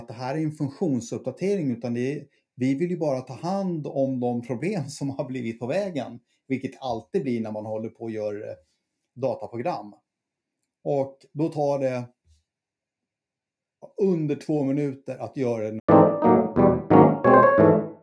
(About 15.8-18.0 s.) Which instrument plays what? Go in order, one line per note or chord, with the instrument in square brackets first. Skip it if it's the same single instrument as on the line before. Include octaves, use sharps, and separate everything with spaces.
[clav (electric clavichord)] G#2 E3 A3 C4 D#4 D5
A2 F#3 A#3 D#4
E2 B2 G3
G#2 D#3 F#3 A#3 C#4
B2 G#3 C4 C#5
C5
C#5
G#2 E3 A3